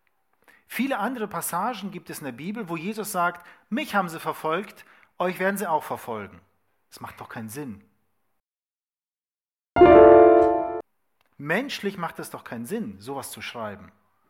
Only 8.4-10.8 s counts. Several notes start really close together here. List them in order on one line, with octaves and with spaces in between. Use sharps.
F5 F4 D5 E4 A4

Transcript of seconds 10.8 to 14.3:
Menschlich macht es doch keinen Sinn, sowas zu schreiben.